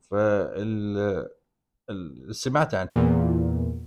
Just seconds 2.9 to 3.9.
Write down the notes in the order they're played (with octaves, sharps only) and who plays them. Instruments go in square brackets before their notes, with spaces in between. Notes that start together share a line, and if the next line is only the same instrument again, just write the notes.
[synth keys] E2 A#2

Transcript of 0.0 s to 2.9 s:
فال ال- سمعت عن